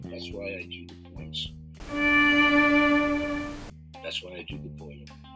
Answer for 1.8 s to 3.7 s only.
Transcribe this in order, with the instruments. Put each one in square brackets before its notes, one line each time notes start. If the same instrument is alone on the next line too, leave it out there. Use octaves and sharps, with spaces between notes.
[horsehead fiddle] D4 D5